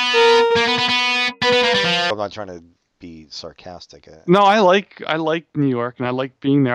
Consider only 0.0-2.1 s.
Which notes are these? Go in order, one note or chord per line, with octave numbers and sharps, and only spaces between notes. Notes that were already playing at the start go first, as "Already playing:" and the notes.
Already playing: B3
A#4
A#3
B3
B3
B3
B3 B4
B3
A#3
G3
F3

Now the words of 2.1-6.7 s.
I'm not trying to be sarcastic. Uh, no, I like I like New York and I like being there.